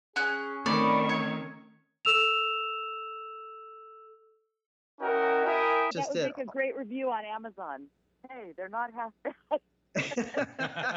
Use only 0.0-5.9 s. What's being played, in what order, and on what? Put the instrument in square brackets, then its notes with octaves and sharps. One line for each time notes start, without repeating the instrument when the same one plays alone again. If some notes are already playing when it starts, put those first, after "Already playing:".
[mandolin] C#4 F#6 [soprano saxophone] G#4
[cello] D#3 [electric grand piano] A3 C4 C#4 [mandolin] D5 B5 [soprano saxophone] C#6
[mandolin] C#5
[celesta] A4 E6 E7 F7
[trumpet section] C#4 E4 F#4 A#4 D#5 G5
E4 A#4 E5 G5 G#5 D#6